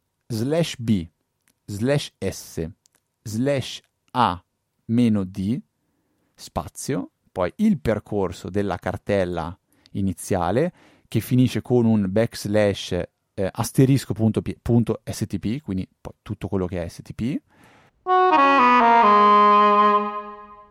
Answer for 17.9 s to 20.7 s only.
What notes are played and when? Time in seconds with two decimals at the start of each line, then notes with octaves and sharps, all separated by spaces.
18.08 F#4
18.32 D#4
18.37 C#4
18.59 B3
18.81 A#3
19.03 G#3